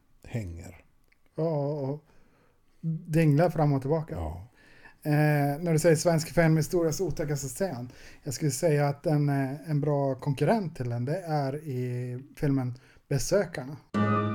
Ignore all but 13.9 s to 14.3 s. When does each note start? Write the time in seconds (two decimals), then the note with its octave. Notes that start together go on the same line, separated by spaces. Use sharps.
13.94 G#2 D6
14.05 D#6
14.16 D6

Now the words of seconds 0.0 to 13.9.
hänger. Ja, och dinglar fram och tillbaka. Ja. Eh, när du säger svensk filmhistorias otäckaste scen. Jag skulle säga att en, eh, en bra konkurrent till den, det är i filmen Besökarna.